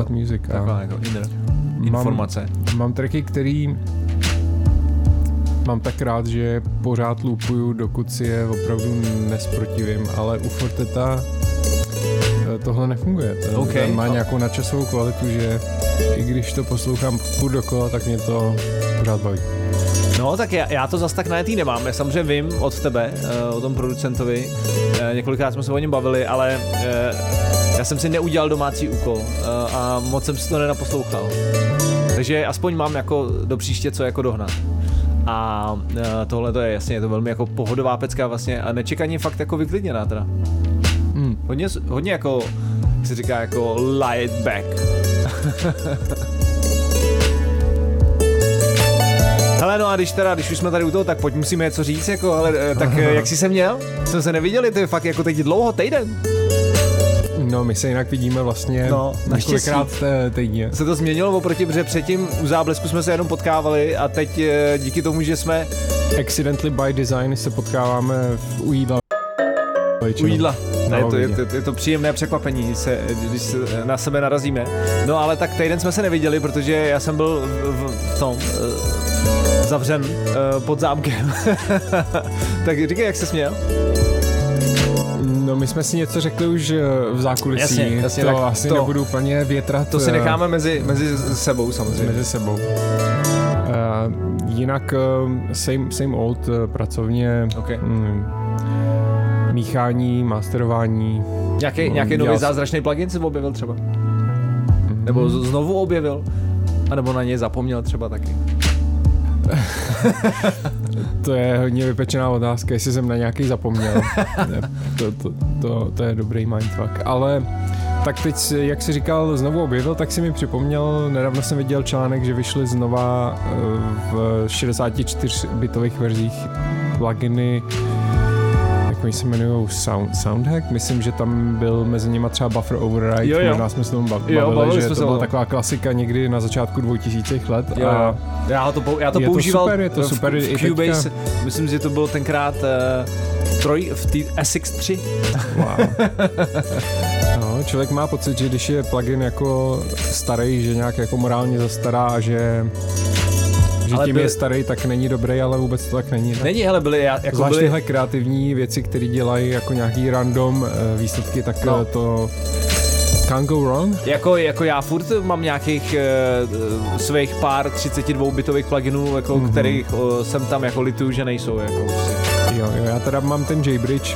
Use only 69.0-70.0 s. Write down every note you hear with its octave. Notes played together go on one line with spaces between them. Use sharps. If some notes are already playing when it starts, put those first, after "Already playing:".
D#5 D#6
C#4 E4 A#4 C#5 E5 E6
D#5 D#6
C#5 C#6